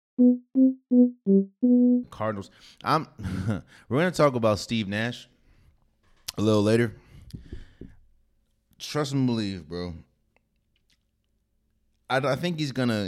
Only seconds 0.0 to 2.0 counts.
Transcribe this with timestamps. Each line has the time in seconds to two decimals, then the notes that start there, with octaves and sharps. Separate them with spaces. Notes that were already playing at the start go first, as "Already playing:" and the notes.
0.19 B3
0.56 C4
0.92 B3
1.27 G3
1.63 B3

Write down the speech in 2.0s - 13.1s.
Cardinals. I'm. we're going to talk about Steve Nash a little later. Trust and believe, bro. I, I think he's gonna